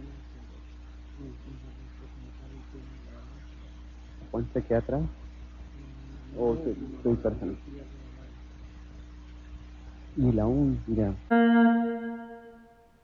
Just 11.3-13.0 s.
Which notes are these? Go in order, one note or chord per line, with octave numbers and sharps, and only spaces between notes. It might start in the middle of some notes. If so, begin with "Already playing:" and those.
Already playing: A#3